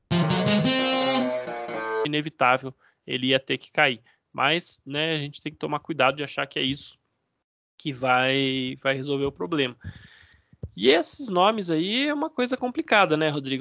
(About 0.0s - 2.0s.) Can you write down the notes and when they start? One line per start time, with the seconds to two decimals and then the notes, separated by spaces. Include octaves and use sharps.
0.12 C3 F3
0.22 A2
0.30 A#2 F#3
0.39 B2
0.47 G#3
0.65 C4
0.79 A#2
0.93 A#2
1.01 C#3
1.06 C3
1.19 B2
1.47 A#2
1.68 A#2
1.74 A2